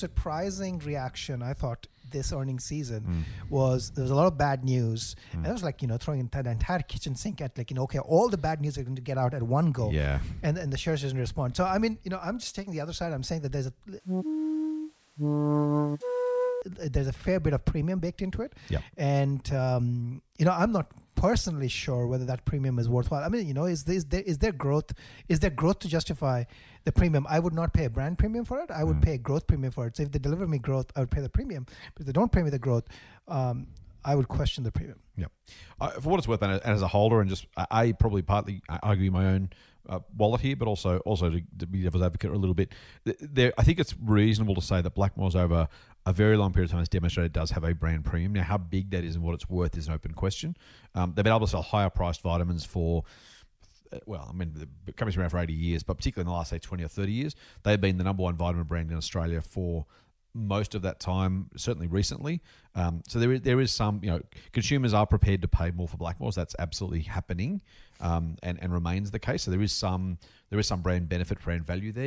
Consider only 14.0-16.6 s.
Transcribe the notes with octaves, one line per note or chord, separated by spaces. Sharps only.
F#3
D#4
D3
B4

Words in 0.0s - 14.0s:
surprising reaction I thought this earnings season Mm. was there was a lot of bad news, and it was like you know throwing the entire kitchen sink at like you know okay all the bad news are going to get out at one go, Yeah. and and the shares doesn't respond. So I mean you know I'm just taking the other side. I'm saying that there's a